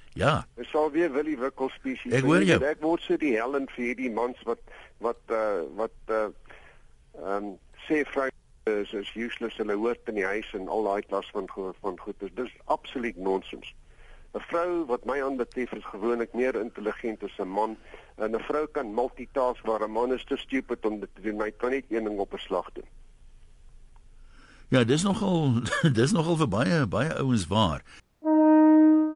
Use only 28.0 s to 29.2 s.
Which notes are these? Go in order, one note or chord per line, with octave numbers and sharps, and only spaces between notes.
D#4